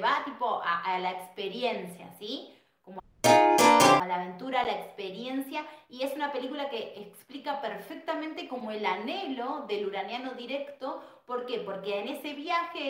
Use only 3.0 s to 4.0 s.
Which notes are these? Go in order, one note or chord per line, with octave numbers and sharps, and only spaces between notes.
D#4 F4 G#4
A#3 D4 A4 B4 A#5
D3 F3 C4 C#4 E4 G4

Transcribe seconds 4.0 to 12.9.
a la aventura, a la experiencia, y es una película que explica perfectamente como el anhelo del uraniano directo. ¿Por qué? Porque en ese viaje